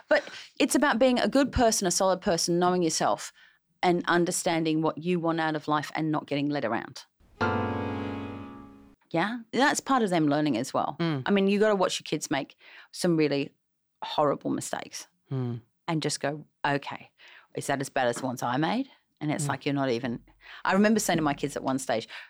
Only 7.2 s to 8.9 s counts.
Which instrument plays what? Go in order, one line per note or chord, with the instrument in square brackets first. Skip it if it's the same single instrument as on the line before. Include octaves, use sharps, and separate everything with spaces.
[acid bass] G2 [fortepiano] A#2 F6 [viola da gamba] G#3 C#4 [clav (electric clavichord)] B3 A4 C5